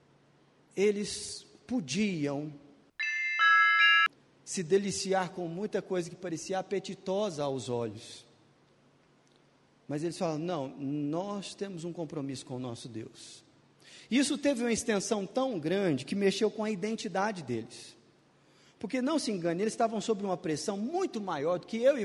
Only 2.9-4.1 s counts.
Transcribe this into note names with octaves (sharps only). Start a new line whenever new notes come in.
A6 C7 E7
E6 G#6 C7
G#6 D7 F7